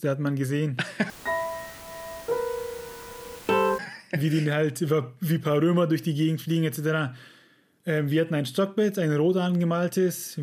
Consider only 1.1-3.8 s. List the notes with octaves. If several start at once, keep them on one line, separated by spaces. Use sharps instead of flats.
E5 B5 A#6
A#4 B4
G3 A4 C5